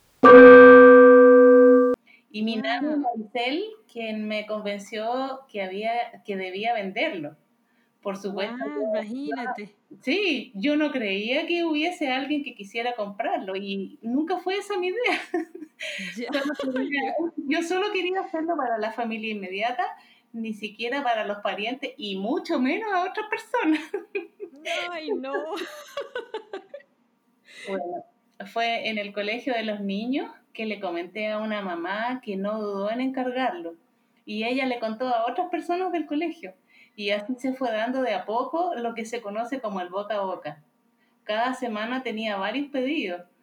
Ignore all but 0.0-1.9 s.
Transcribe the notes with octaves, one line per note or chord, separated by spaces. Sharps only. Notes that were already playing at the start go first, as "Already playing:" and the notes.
C4 B4 D6 G6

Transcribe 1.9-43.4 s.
Y mi nana Maricel, quien me convenció que, había, que debía venderlo. Por supuesto. imagínate. Sí, yo no creía que hubiese alguien que quisiera comprarlo y nunca fue esa mi idea. yo solo quería hacerlo para la familia inmediata, ni siquiera para los parientes y mucho menos a otras personas. Ay, no. Bueno, fue en el colegio de los niños que le comenté a una mamá que no dudó en encargarlo y ella le contó a otras personas del colegio y así se fue dando de a poco lo que se conoce como el boca a boca. Cada semana tenía varios pedidos,